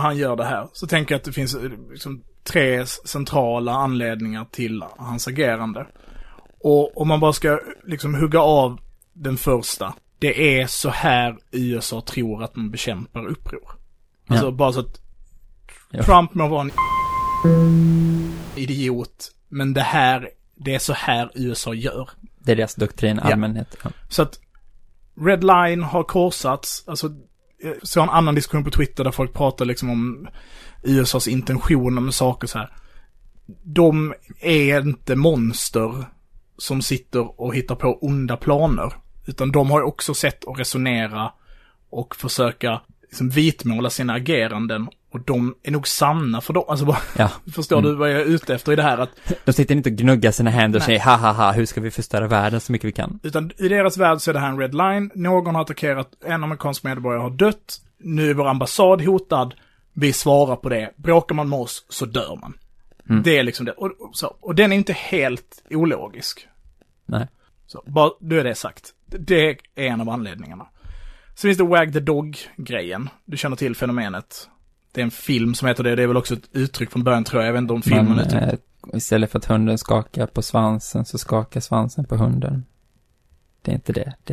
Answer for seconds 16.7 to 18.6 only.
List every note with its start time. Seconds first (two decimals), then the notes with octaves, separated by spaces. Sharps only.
16.78 C6
17.44 E3